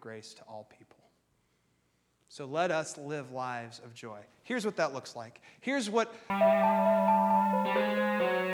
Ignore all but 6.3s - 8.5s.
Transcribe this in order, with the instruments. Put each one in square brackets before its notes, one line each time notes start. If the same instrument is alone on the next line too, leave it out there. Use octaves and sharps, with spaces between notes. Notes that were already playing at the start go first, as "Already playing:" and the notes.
Already playing: [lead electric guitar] G3
[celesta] E5
A5
E5
A5
A5
C5
[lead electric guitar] G3
[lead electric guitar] G#3 [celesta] C5
[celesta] C5
[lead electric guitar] F#3 [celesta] C5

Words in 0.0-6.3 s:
grace to all people. So let us live lives of joy. Here's what that looks like. Here's what